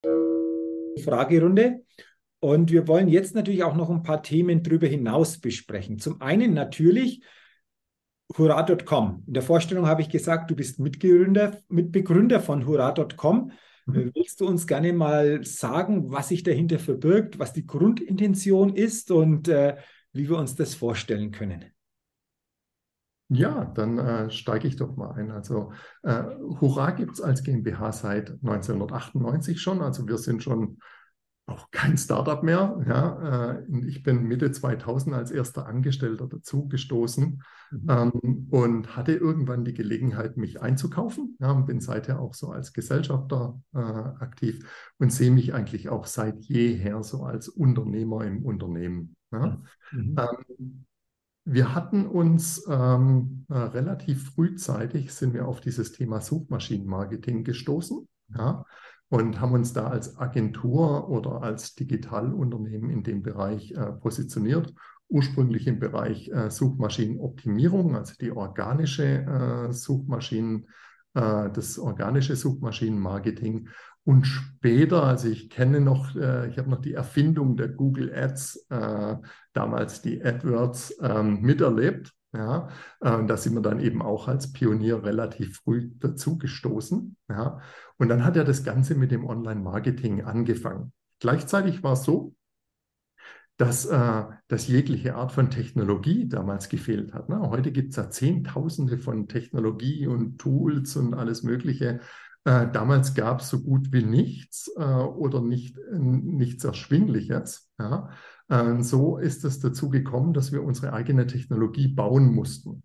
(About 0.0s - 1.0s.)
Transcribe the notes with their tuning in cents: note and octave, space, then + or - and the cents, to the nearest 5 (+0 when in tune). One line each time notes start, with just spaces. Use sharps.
E4 +0 A#4 +35 C#5 +0